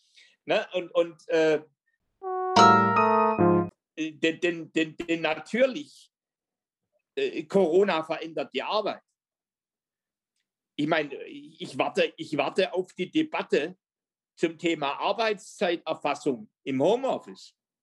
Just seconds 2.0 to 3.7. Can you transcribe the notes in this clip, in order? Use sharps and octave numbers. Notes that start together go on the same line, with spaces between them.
F#4
A2 G3 A#4 F5 E6
A3 D#6 D#7
G#2 F3 F4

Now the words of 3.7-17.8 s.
denn, denn, denn, denn natürlich, äh, Corona verändert die Arbeit. Ich meine, ich warte, ich warte auf die Debatte zum Thema Arbeitszeiterfassung im Homeoffice.